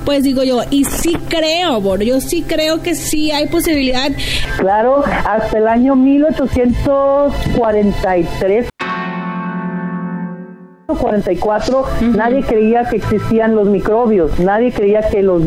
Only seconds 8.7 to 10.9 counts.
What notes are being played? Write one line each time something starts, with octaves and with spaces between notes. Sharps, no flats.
F3 F#3 A3 C4 F#4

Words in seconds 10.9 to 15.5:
o 44 nadie creía que existían los microbios Nadie creía que los